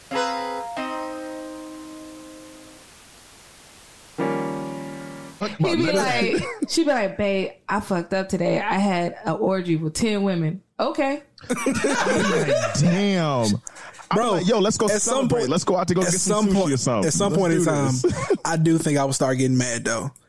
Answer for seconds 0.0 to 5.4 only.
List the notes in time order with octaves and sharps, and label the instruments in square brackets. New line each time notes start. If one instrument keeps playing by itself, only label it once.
[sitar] C4 G#4 B4 [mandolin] F5 A#5
[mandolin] C4 D#5 [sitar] D#4
[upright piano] D#3 F3 G3 A#3 C#4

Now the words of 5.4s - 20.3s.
fuck about He'd be none of that. like, she'd be like, babe, I fucked up today. I had an orgy with 10 women. Okay. Damn. Bro, like, yo, let's go at some point- let's go out to go get some, some sushi point, or something. at some Let's point in time, this. I do think I would start getting mad though.